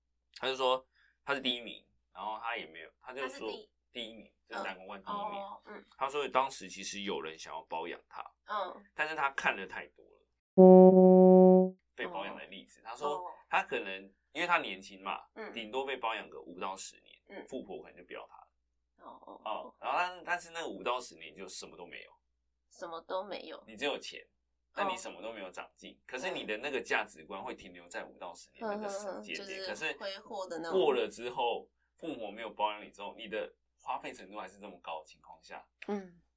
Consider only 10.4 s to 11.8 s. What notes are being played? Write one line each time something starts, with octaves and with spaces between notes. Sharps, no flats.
F#3
F#3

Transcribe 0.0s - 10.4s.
他就说他是第一名，然后他也没有，他就说第一名，就是男公关第一名。嗯。他说当时其实有人想要包养他，嗯，但是他看的太多了